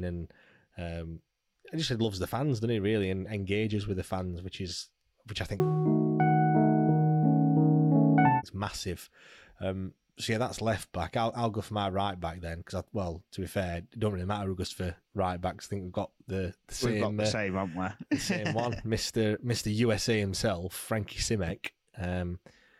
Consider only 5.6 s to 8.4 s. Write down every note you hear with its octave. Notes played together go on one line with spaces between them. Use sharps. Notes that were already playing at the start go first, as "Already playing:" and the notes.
Already playing: D#3 F#4
A3 D#4
D#3 F#5
A3 D#4
D#3
A3 C#4
D#3
A3 C#4
F#5
C3 A5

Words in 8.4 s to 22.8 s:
is massive. Um, so yeah, that's left back. I'll, I'll go for my right back then, because well, to be fair, it don't really matter who goes for right backs. I think we've got the, the same. We've got the uh, same, haven't we? the same one, Mister Mister USA himself, Frankie Simek. Um,